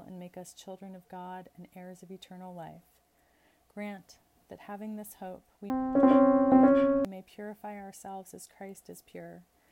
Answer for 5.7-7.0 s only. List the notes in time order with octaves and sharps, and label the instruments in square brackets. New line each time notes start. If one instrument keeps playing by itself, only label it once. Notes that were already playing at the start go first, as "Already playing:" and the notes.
Already playing: [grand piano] C4
C#4
C4
C#4
C4
C#4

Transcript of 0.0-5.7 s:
and make us children of God and heirs of eternal life, grant that having this hope we